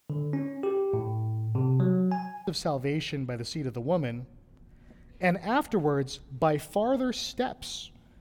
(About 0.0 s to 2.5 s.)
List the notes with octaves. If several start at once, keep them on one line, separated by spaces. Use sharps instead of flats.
D3
C#4
G4
A2
C3
F#3
G#5